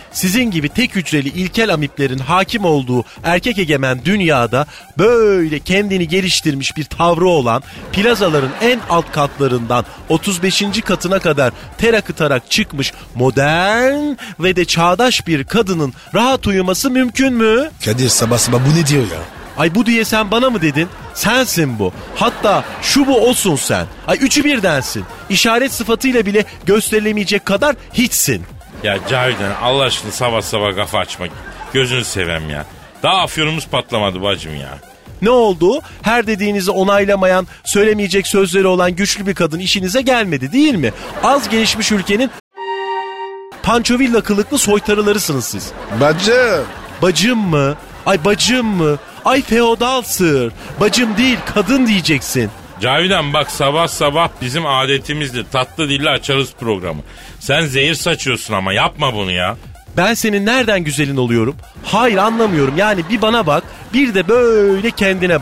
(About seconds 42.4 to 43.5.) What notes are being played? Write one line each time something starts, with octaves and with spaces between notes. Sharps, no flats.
G4 A#5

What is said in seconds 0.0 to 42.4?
sizin gibi tek hücreli ilkel amiplerin hakim olduğu erkek egemen dünyada böyle kendini geliştirmiş bir tavrı olan plazaların en alt katlarından 35. katına kadar ter akıtarak çıkmış modern ve de çağdaş bir kadının rahat uyuması mümkün mü? Kadir sabah sabah bu ne diyor ya? Ay bu diye sen bana mı dedin? Sensin bu. Hatta şu bu olsun sen. Ay üçü birdensin. İşaret sıfatıyla bile gösterilemeyecek kadar hiçsin. Ya Cavidan Allah aşkına sabah sabah kafa açma. Gözünü sevem ya. Daha afyonumuz patlamadı bacım ya. Ne oldu? Her dediğinizi onaylamayan, söylemeyecek sözleri olan güçlü bir kadın işinize gelmedi değil mi? Az gelişmiş ülkenin